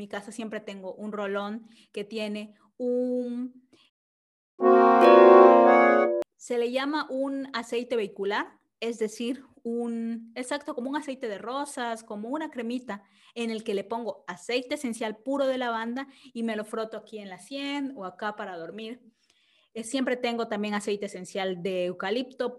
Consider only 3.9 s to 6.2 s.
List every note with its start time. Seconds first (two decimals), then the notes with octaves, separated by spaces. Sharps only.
4.61 A#3 C4 F#4
5.01 F4 B4 D5
5.66 G#4 C#5 F#5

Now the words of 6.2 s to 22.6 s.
se le llama un aceite vehicular, es decir, un, exacto, como un aceite de rosas, como una cremita en el que le pongo aceite esencial puro de lavanda y me lo froto aquí en la sien o acá para dormir. Eh, siempre tengo también aceite esencial de eucalipto